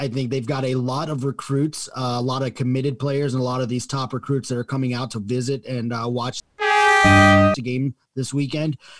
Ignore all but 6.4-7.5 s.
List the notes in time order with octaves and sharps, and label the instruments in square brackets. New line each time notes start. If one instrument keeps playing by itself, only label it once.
[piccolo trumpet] G4 [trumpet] G#4
[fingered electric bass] G2 [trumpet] D#5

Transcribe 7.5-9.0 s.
the game this weekend.